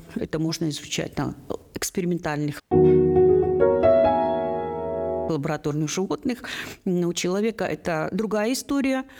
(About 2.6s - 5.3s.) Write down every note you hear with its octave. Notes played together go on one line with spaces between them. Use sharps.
E2 D#3 F#3 F#4
F#4
G#4
F#4
A#4 C#5
C#5 E5
E5 G#5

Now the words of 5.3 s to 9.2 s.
лабораторных животных. У человека это другая история,